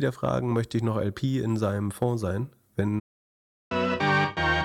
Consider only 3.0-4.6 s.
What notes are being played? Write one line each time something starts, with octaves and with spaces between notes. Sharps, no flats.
F#2 B3 E5
G2 D3 G4 A#5 C#6 D6
D#2 F3 G5 A#5 C#6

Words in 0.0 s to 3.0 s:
wieder fragen, möchte ich noch LP in seinem Fonds sein, wenn